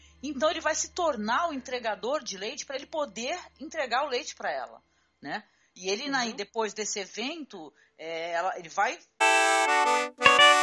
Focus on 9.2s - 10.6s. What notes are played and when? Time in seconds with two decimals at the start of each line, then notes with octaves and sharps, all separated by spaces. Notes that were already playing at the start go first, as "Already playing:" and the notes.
Already playing: E4 G4 A4
9.67 D4 F#4
9.85 B3 D4
10.20 B3 D4
10.26 C#5
10.39 D4 F#4 D5